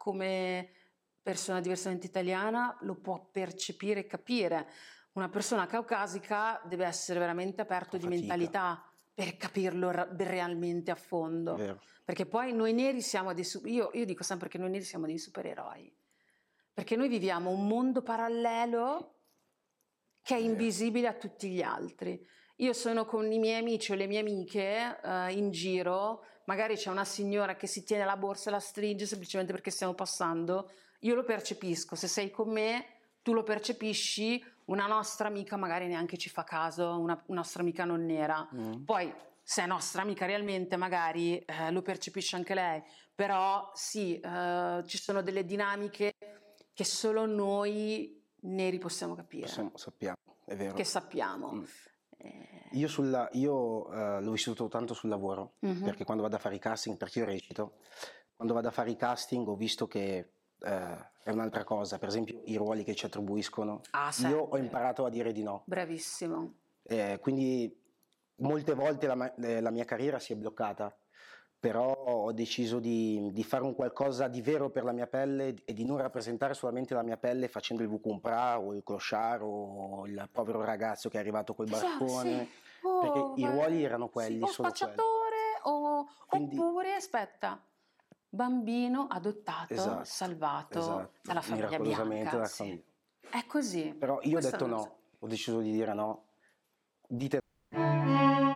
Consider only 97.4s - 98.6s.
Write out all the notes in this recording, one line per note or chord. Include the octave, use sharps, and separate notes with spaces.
D3 E4
C#4